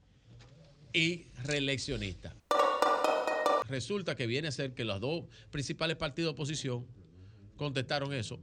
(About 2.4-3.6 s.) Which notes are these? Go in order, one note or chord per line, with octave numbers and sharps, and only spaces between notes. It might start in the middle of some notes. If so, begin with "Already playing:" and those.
D5
C#5
D5
D#5
D#5
D5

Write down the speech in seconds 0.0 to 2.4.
y reeleccionista.